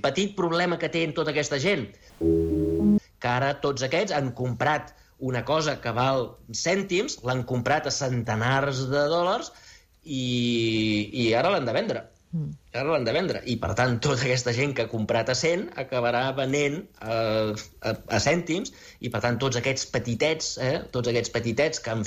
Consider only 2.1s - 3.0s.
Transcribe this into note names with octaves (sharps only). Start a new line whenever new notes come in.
E2
D#3
G#3